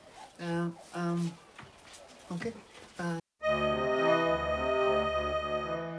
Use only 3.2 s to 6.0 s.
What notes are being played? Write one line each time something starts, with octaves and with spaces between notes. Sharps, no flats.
D2 D#5
C3
E3
D2
C3
D2
D2
D2
E3